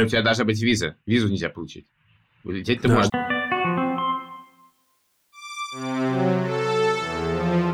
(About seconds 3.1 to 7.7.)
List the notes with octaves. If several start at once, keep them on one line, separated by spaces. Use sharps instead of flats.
B3
D5
F#4
F3
C4
C6
D6
C3
F#3
A4
E2
F3